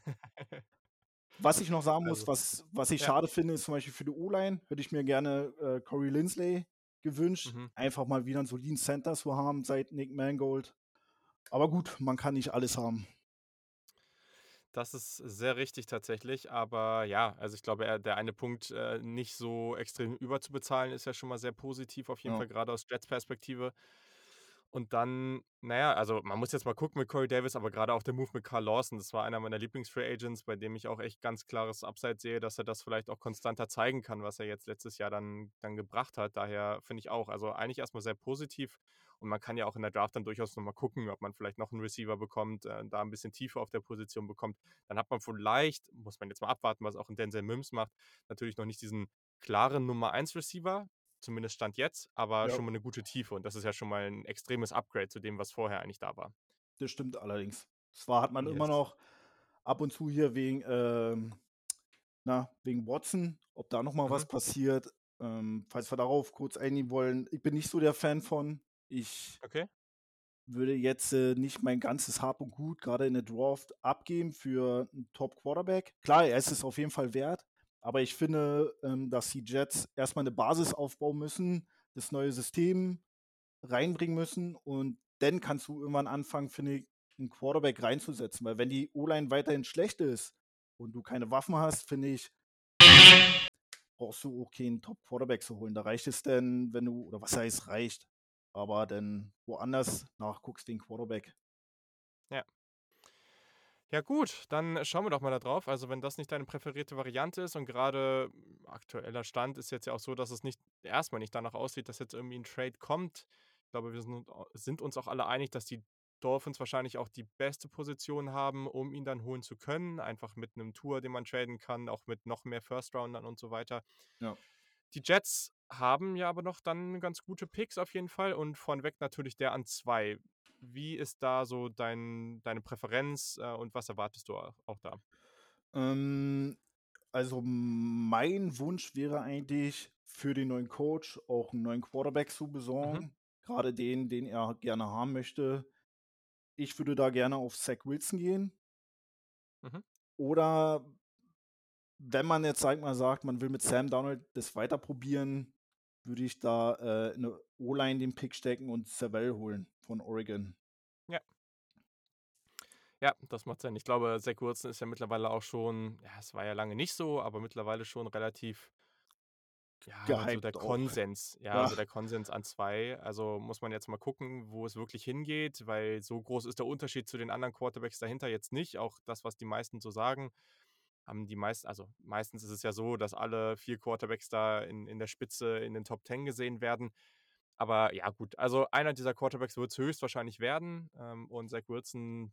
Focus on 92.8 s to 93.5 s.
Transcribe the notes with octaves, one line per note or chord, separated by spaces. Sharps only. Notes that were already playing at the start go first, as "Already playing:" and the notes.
F3
F2
C#3
F#3